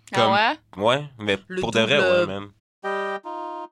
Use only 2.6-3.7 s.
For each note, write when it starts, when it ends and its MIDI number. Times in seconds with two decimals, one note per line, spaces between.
2.84 3.16 55
2.84 3.16 67
2.84 3.16 75
2.84 3.16 79
3.25 3.65 63
3.25 3.65 65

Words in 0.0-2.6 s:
Comme- Ah ouais? Ouais, mais Le pour de vrai, double, ouais, euh, même.